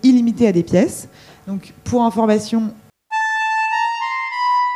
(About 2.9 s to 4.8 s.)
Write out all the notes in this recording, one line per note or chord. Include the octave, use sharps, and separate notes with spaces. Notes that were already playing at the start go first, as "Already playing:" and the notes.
A5
A#5
C6
B5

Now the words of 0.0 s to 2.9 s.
illimité à des pièces. Donc pour information,